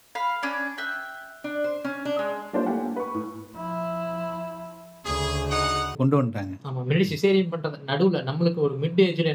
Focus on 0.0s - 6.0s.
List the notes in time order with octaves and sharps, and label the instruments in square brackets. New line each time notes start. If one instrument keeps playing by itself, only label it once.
[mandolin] F5 B5
C#4 D4
E5 G5 F#6
[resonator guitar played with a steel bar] D4
C5
C#4
D4
G#3
[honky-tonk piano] G3 A#3 D4 F4 C5 C#5
A3 A#3 E4 G4 F#5 G#5
A#3
B4 C#6
A2
[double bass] F3 E4
[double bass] D2 C#3 [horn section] G#4
[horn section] D#4 F#5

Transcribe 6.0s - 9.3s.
கொண்டு வந்துட்டாங்க. ஆமா முன்னாடி சிசேரியன் பண்றது நடுவுல நம்மளுக்கு ஒரு மிட் ஏஜ்ல